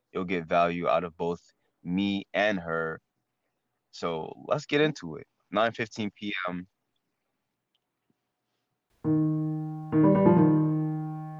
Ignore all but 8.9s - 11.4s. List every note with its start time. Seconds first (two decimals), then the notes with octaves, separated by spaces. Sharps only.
9.04 D#3
9.92 D#3
10.03 G3
10.15 G3
10.26 F3
10.36 D#3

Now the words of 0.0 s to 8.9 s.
you'll get value out of both me and her. So let's get into it. 9:15 p.m.